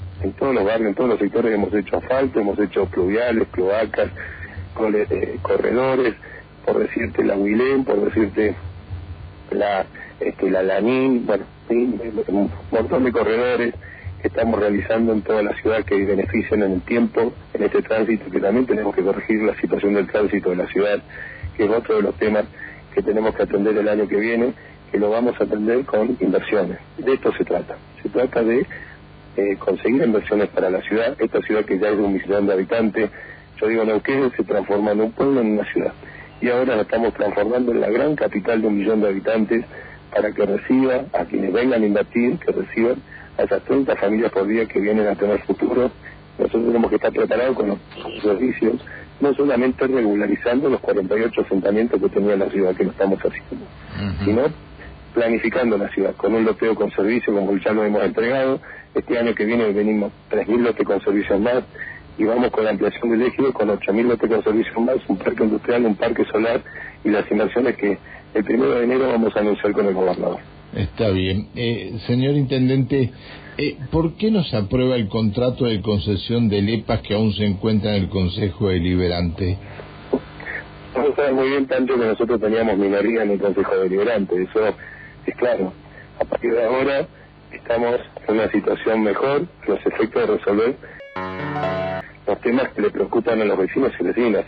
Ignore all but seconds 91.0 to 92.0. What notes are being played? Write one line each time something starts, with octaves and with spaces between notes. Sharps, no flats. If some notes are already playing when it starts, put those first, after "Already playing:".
Already playing: C#5
F#2
D3
F#5
F#2 E5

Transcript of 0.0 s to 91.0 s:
en todos los barrios, en todos los sectores hemos hecho asfalto, hemos hecho pluviales, cloacas, eh, corredores, por decirte la Huilén, por decirte la este, la Lanín, bueno, un montón de corredores que estamos realizando en toda la ciudad que benefician en el tiempo, en este tránsito, que también tenemos que corregir la situación del tránsito de la ciudad, que es otro de los temas que tenemos que atender el año que viene, que lo vamos a atender con inversiones. De esto se trata. Se trata de eh, conseguir inversiones para la ciudad, esta ciudad que ya es de un millón de habitantes, yo digo Neuquén se transforma en un pueblo en una ciudad y ahora la estamos transformando en la gran capital de un millón de habitantes para que reciba a quienes vengan a invertir, que reciban a esas 30 familias por día que vienen a tener futuro. Nosotros tenemos que estar preparados con los servicios, no solamente regularizando los 48 asentamientos que tenía la ciudad, que lo estamos haciendo, sino planificando la ciudad con un loteo con servicio como ya lo hemos entregado. Este año que viene venimos 3.000 lotes con servicios más y vamos con la ampliación del ejido con 8.000 lotes con servicios más, un parque industrial, un parque solar y las inversiones que el primero de enero vamos a anunciar con el gobernador. Está bien. Eh, señor Intendente, eh, ¿por qué no se aprueba el contrato de concesión de LEPAS que aún se encuentra en el Consejo Deliberante? Usted sabe muy bien tanto que nosotros teníamos minoría en el Consejo Deliberante, eso es claro. A partir de ahora estamos en una situación mejor, los efectos de resolver